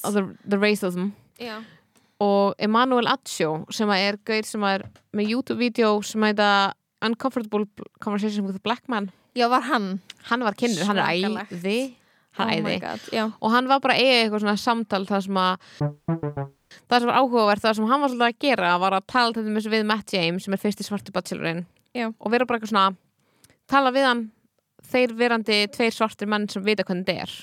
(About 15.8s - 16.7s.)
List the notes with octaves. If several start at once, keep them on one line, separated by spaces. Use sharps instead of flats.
D3
E3
D3
C#3